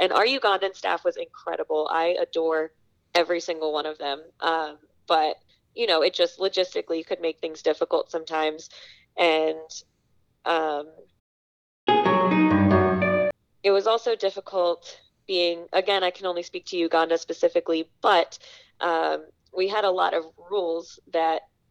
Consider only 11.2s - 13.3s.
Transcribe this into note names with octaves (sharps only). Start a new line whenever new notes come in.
G#4
F#3
D#4
G2
F#2
D5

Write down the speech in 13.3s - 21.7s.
it was also difficult being. Again, I can only speak to Uganda specifically, but um, we had a lot of rules that